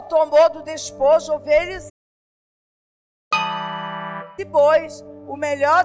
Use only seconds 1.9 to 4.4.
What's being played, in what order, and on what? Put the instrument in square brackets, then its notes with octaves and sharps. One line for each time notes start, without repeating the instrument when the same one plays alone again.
[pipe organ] E3 G3 [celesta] A5 F#7 [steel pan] D#6